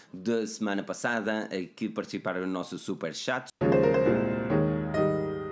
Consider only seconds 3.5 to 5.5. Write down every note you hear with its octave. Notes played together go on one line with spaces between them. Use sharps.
D#2 C#3 F3 G#3 C#5
C5
A#4
C5
C2 A#2 G#3
D#2 D#3 G#3 C#5
G#2 D#3 G3 D#5